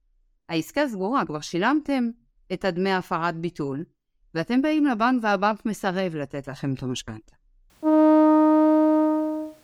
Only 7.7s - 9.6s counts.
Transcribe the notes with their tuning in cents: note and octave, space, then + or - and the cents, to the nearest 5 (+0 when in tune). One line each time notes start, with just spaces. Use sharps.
D#4 -10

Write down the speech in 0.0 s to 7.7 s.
העסקה סגורה, כבר שילמתם את הדמי הפרת ביטול, ואתם באים לבנק והבנק מסרב לתת לכם את המשכנתה.